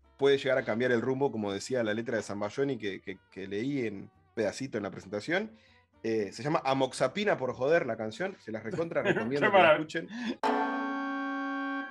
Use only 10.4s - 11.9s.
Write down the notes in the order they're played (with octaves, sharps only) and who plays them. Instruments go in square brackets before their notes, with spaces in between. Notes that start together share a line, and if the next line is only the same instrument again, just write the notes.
[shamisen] A3 B3 D4 [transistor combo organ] C#4 G5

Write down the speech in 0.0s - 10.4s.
puede llegar a cambiar el rumbo, como decía la letra de Zambayoni que, que, que leí en pedacito en la presentación. Eh, se llama Amoxapina por joder la canción, se las recontra recomiendo que la escuchen.